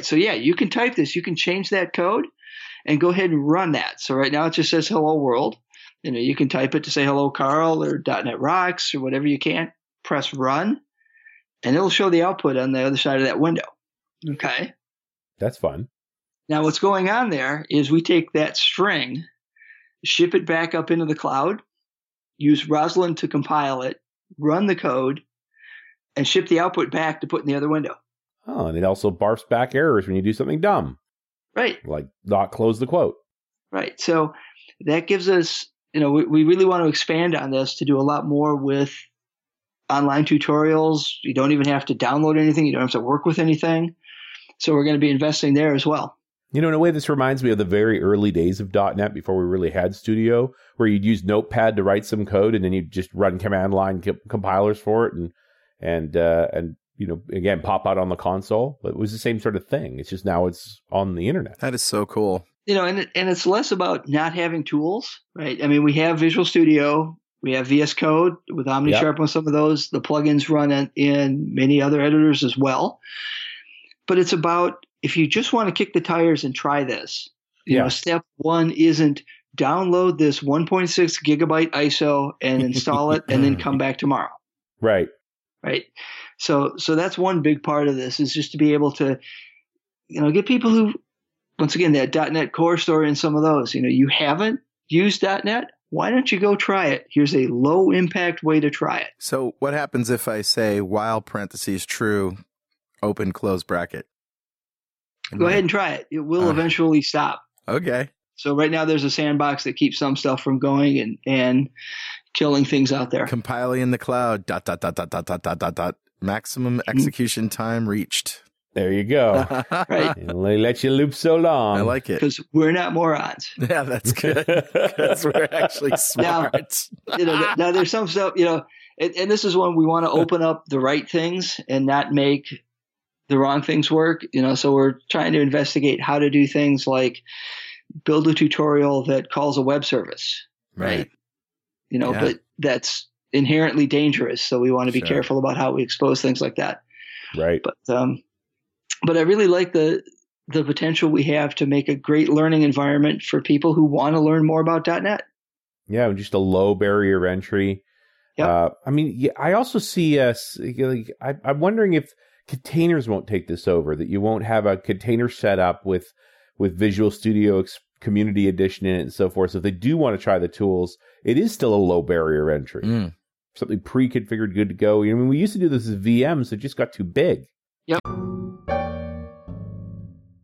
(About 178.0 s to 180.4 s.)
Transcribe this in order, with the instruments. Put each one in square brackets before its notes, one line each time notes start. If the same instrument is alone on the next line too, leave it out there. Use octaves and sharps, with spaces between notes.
[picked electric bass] G#1 A#2 F#3 [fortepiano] D6
[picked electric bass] E2 A#3 [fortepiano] C#5 D5 G5
[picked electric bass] G#1 F2